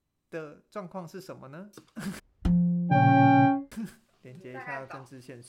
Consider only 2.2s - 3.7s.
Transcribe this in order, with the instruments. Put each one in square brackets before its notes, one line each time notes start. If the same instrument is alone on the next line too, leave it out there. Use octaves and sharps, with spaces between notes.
[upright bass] F3
[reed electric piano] A#2 C#3 [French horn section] C#4 [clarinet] G5